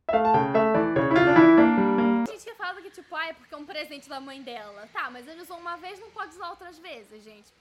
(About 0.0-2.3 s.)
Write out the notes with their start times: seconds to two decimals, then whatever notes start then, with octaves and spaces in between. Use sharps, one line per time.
0.09 E5
0.13 A3 F5
0.25 A5
0.34 C#3 G5
0.54 A3 E5
0.74 E3 D5
0.96 C#3 C#5
1.11 E4
1.16 C#3 F4
1.27 D4
1.36 E3 E4
1.57 A#3 D4
1.77 G3
1.98 A#3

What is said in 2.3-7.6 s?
gente que falava que, tipo, ah, é porque é um presente da mãe dela. Tá, mas ele usou uma vez, não pode usar outras vezes, gente.